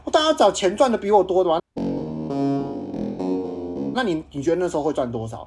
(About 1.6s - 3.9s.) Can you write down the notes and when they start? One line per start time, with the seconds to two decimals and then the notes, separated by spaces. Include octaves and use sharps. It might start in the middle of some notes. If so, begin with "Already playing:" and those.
1.76 F#1
1.96 D#2
2.30 C#3
2.59 G1
2.93 E1
3.19 F#2
3.44 F2
3.75 C#2